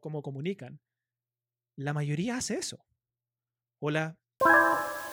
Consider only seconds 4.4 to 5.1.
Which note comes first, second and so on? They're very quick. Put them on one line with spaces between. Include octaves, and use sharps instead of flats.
C5 E4 G#5 D5